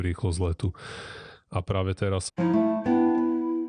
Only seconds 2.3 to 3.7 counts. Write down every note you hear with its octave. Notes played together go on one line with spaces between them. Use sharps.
F3 D#4 E4
A3
B3 D4 E4 G5
B4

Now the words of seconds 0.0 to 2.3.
rýchlosť letu. A práve teraz